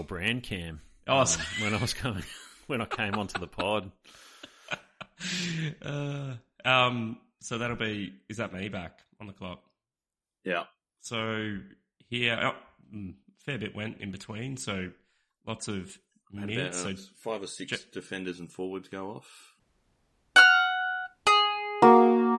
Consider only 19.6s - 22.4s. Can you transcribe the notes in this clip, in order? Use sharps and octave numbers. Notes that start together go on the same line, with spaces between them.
F#5 F6
G#4
A#3 F#4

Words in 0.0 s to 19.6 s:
brand, Cam. Oh, um, so- when I was coming, when I came onto the pod. Uh, um, so that'll be, is that me back on the clock? Yeah. So here, oh, mm, fair bit went in between. So lots of Had mids. about So five or six Ju- defenders and forwards go off.